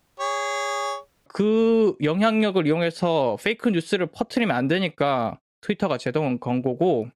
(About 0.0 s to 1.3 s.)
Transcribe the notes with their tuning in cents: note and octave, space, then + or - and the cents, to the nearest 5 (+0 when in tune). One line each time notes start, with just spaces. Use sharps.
G#4 -20 C#5 +15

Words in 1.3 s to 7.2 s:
그 영향력을 이용해서 fake news를 퍼뜨리면 안 되니까 트위터가 제동을 건 거고